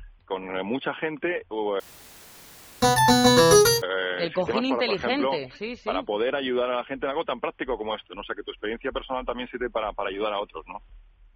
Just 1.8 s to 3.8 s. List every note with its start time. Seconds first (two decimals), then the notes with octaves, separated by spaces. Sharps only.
2.82 B3
2.96 A5
3.08 B3
3.24 B3
3.37 E3
3.51 G#4
3.65 A#4